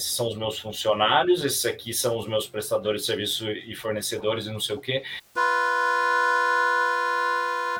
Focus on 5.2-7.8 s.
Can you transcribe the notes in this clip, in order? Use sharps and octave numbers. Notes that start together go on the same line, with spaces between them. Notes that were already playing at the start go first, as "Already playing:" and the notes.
F4 B4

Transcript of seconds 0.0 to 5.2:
Esses são os meus funcionários, esses aqui são os meus prestadores de serviço e fornecedores e não sei o quê.